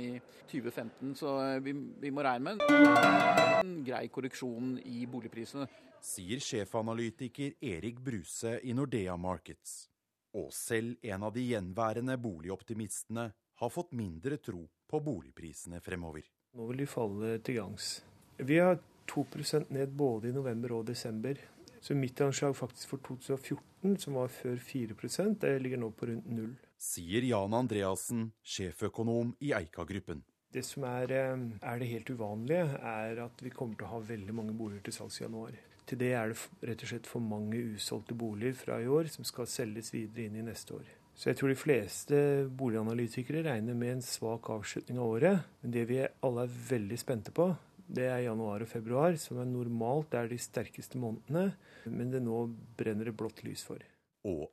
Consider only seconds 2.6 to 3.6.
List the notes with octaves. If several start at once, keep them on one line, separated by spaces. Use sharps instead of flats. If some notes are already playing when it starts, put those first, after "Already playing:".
Already playing: D5
D4
B2
F5
G3 E5
G3
B2 E5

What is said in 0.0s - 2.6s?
i 2015. Så eh, vi, vi må regne med